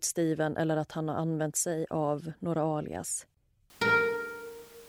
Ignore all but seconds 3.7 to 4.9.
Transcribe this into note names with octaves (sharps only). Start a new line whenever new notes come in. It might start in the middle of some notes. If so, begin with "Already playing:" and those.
A#4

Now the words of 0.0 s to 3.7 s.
Steven eller att han har använt sig av några alias.